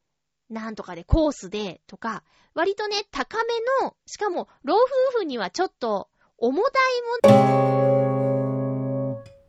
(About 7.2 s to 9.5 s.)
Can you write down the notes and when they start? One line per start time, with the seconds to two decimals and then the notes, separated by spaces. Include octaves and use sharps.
7.24 C3 G#3 C#5